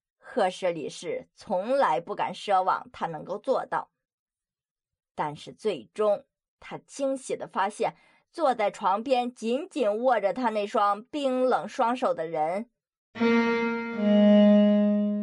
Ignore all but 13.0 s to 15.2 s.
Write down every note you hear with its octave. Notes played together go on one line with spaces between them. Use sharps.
A#3
G#3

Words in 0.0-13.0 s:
赫舍里氏从来不敢奢望他能够做到。但是最终，她惊喜的发现，坐在床边紧紧握着她那双冰冷双手的人，